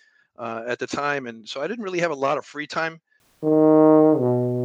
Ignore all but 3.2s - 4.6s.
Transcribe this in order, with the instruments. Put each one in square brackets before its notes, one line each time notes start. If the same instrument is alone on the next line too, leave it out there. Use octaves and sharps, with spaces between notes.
[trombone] D#3
B2